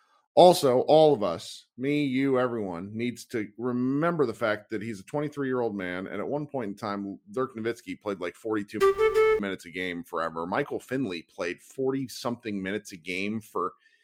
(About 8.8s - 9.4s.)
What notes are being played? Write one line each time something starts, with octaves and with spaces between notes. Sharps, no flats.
G4
A4
A4